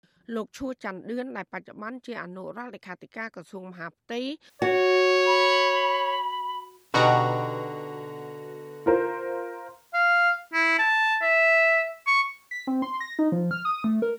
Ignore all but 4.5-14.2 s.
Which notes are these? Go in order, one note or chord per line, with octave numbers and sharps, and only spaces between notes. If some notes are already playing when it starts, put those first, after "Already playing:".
F#4 C#5
B5
B2 D3 D#4 F#4 G4 A#5
F4 A#4 C5
F5
E4
A5
E5
C#6
B6
C4
C6
A#6
D#4
F3
F6
D#6
A3
A#4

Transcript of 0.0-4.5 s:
លោកឈួច័ន្ទឌឿនដែលបច្ចុប្បន្នជាអនុរដ្ឋលេខាធិការក្រសួងមហាផ្ទៃ